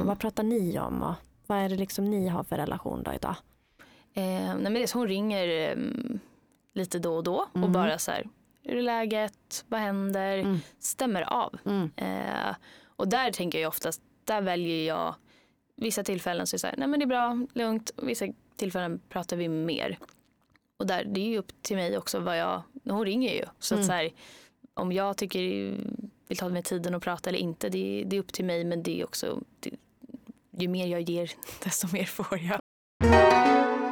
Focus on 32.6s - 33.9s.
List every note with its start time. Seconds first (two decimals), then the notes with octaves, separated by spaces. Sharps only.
33.01 E2 A#2 A#4
33.12 F#4 G4 D#5 A#5
33.30 B3
33.45 C#4 A4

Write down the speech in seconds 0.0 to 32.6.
Mm. Vad pratar ni om? Och vad är det liksom ni har för relation då idag? Eh, nej men det hon ringer eh, lite då och då Mm. och bara så här, hur är läget, vad händer, Mm. stämmer av. Mm. Eh, och där tänker jag oftast, där väljer jag, vissa tillfällen så är det så här, nej men det är bra, lugnt, och vissa tillfällen pratar vi mer. Och där, det är ju upp till mig också vad jag, hon ringer ju. Så Mm. att så här, om jag tycker, vill ta mig tiden att prata eller inte, det, det är upp till mig men det är också, det, ju mer jag ger desto mer får jag.